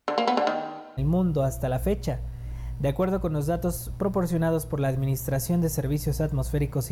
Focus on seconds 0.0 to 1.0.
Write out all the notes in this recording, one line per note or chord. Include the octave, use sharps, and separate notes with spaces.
D3
A#3
B3
D3
D#3